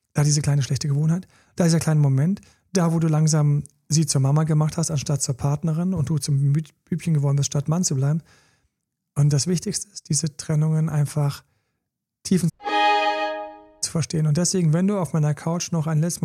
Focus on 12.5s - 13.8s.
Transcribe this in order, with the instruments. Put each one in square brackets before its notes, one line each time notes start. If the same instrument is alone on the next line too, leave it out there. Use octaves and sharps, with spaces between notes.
[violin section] D#4 G#4 D#5 G#5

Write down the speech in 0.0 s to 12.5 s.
da diese kleine schlechte Gewohnheit, da dieser kleine Moment, da wo du langsam sie zur Mama gemacht hast, anstatt zur Partnerin und du zum Bübchen geworden bist, statt Mann zu bleiben. Und das Wichtigste ist, diese Trennungen einfach tiefen